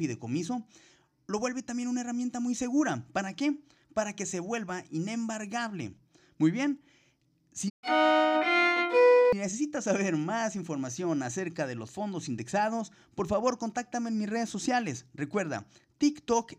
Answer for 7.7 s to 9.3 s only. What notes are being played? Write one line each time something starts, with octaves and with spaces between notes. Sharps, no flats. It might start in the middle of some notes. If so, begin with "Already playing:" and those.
D#4 F#5
F4
B4